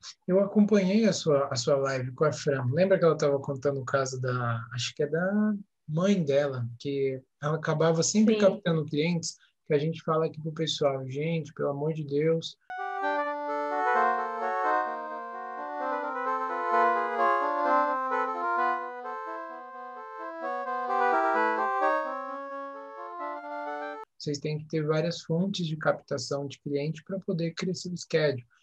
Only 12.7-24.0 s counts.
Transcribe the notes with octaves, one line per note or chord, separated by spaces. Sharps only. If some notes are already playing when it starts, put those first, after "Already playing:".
Already playing: F#5
G4
D4 G5
D5
D4
A4
F#4
B4
A#3 C5
A4
F#4 C#5
D#4 C5
A#3
A#3
F#4
D4
C4 C5
B4
C4 A#4
B4
A4 C5
C5
F4 B4
A#3 B4
G#4
F4 C#5
D4
C4 C5
C4
A4 B4
A4
F4
A#4
B3 B4
B3
A4 C5
E4
B3
B3
A4
E4
B3 C#5
B3 C5
G4 C5
B4
E4 A#4
A#4
A3 B4
G4 C5
D#4 C#5
C4
C#4
C#4
A4
F4
D4 E5
F5
D4
F5
A4 F#5
G5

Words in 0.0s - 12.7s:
Eu acompanhei a sua, a sua live com a Fran. Lembra que ela estava contando o caso da, acho que é da mãe dela, que ela acabava sempre Sim. captando clientes, que a gente fala aqui para o pessoal, gente, pelo amor de Deus,